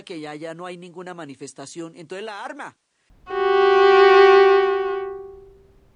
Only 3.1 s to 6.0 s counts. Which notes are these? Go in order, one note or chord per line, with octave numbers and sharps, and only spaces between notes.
F#4 G4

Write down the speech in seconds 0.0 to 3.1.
que ya, ya no hay ninguna manifestación. Entonces la arma.